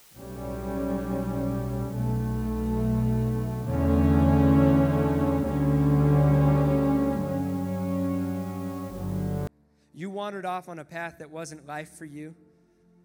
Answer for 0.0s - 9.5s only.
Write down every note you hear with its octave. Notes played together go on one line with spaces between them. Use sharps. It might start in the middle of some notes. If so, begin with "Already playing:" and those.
B1 A2 G3 C#4
B1 B2 A3
E2 D3 A3 C#4
D2 D3 G3 C#4
G2 F#3 C#4
G1 G2 D3 F#3